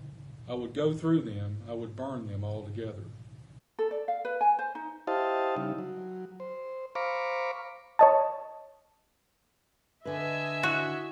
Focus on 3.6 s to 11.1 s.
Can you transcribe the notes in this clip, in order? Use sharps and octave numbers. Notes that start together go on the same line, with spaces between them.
A4
D5
F5
B4
G#5
C5
D#4
E4 G4 C5 D#5 F5 A5
C#3 G3 D#4 E4
F#3
C5
C5 F5 A#5 B5 C#6 D6
C#5 D#5 A5
D3 B4 D#5 E5 G#5
E4 F#4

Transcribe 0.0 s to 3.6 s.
I would go through them, I would burn them all altogether.